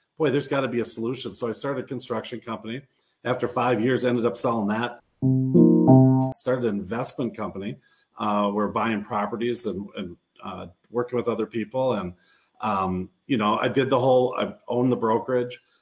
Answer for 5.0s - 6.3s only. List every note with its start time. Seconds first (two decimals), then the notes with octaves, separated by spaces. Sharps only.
5.22 C3
5.54 F3 A#3 D#4
5.87 C3